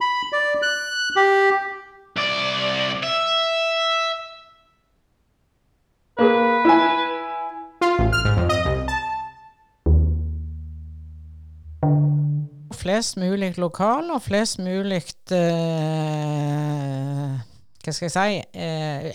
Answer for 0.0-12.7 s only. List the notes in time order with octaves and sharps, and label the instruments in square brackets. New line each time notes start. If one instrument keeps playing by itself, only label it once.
[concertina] B5
D5
F#6
G4
[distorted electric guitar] C2 D5
E5
[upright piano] A#3 G#4 [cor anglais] B4
[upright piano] E4 G#5
[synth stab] F4
A1
F6
G#2
F2
D#5
C2
A5
[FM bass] D#2
D3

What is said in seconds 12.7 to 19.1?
flest mulig lokal og flest mulig eh, Hva skal jeg si eh,